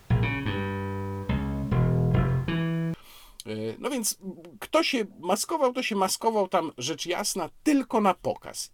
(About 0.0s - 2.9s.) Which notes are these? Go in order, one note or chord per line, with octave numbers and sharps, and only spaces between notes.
A#1
C#3
G2
C#2
E1
F1
E3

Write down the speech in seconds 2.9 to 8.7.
Yy, No więc kto się maskował, to się maskował tam rzecz jasna tylko na pokaz.